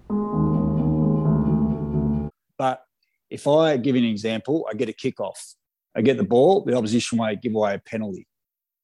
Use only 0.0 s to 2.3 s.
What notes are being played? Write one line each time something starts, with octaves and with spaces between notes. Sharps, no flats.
G#3
D#2
D#2
D#2
G#3
D2
D2
D2
D2